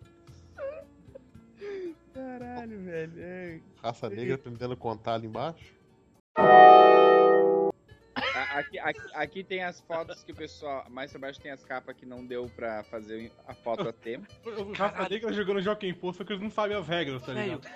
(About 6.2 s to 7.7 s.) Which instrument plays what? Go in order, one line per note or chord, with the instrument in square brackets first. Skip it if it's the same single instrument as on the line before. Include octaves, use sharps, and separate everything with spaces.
[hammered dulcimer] E3 G3 F#4 [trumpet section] A4 D#5